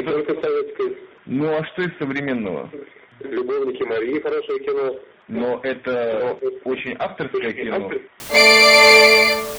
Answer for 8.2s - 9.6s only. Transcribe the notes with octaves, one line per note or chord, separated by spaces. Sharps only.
A3 D5 C7 D7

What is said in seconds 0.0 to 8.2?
Не только советской. Ну, а что из современного? «Любовники Марии» хорошее кино. Но это Но... очень авторское кино. Автор...